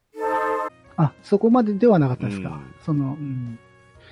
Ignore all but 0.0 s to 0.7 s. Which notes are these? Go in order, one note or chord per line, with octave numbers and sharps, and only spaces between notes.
D#4 A4 C5